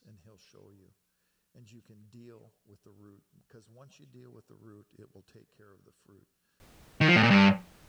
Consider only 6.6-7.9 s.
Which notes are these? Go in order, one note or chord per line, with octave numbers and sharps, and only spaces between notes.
D#3
F3
A2
A#2
G2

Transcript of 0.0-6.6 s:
And He'll show you. And you can deal with the root. Because once you deal with the root, it will take care of the fruit.